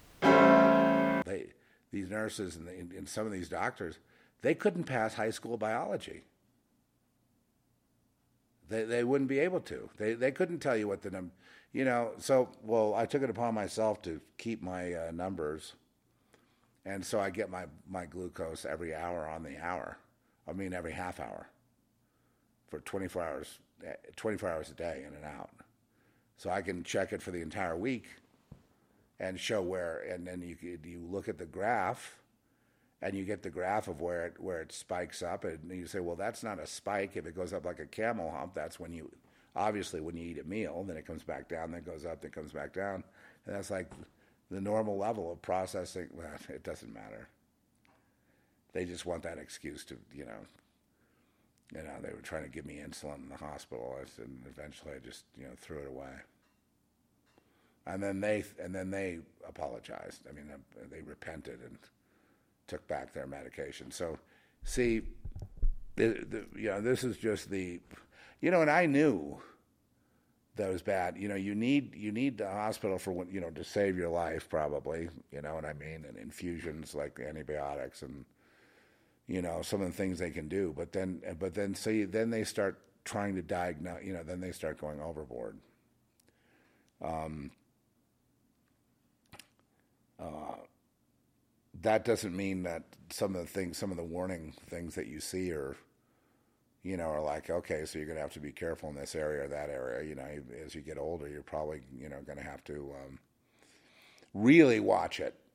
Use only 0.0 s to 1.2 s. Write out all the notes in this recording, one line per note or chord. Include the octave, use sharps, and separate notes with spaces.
A1 G3 A3 C#4 C5 E5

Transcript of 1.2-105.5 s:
They these nurses and, the, and some of these doctors, they couldn't pass high school biology. They, they wouldn't be able to. They, they couldn't tell you what the number, you know. So, well, I took it upon myself to keep my uh, numbers. And so I get my, my glucose every hour on the hour. I mean, every half hour for 24 hours, 24 hours a day in and out. So I can check it for the entire week and show where, and then you, you look at the graph and you get the graph of where it where it spikes up, and you say, well, that's not a spike. If it goes up like a camel hump, that's when you obviously when you eat a meal, then it comes back down, then it goes up, then it comes back down, and that's like the normal level of processing. Well, it doesn't matter. They just want that excuse to, you know, you know, they were trying to give me insulin in the hospital, and eventually I just, you know, threw it away. And then they, and then they apologized. I mean, they repented and took back their medication. So, see, the, the, you know, this is just the, you know, and I knew that was bad. You know, you need you need the hospital for you know to save your life, probably. You know what I mean? And infusions like antibiotics and you know some of the things they can do. But then, but then, see, then they start trying to diagnose. You know, then they start going overboard. Um. Uh, that doesn't mean that some of the things, some of the warning things that you see are, you know, are like, okay, so you're going to have to be careful in this area or that area. You know, as you get older, you're probably, you know, going to have to um, really watch it.